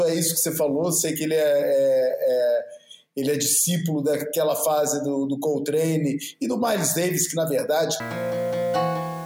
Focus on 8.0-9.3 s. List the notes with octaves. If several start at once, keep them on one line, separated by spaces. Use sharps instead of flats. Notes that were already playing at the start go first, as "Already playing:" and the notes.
Already playing: A#2 E4 E5
F3
F3
F3
E3 F#4 F#5
E3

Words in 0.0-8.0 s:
É isso que você falou, sei que ele é, é, é ele é discípulo daquela fase do, do Coltrane e do Miles Davis, que na verdade,